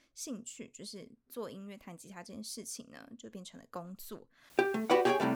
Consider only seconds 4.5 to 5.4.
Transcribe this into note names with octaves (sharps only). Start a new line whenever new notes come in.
G4
A3
F#4 G4 B4 D5 F#5
G4 G#4 C#5 D5 G5 G#5
A2 C3 G3 A3